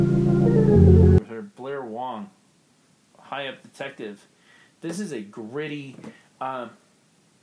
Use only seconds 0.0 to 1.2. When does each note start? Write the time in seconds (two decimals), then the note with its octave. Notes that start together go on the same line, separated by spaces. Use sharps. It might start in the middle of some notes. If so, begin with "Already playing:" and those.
Already playing: C#3 E3 G3 F4
0.46 A#4
0.56 A4
0.68 G#4
0.73 F2 C#3 F3 A3 G4
0.87 F#4
0.96 A4
1.02 F#4 G#4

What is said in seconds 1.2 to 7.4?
with her. Blair Wong, high up detective. This is a gritty. Um,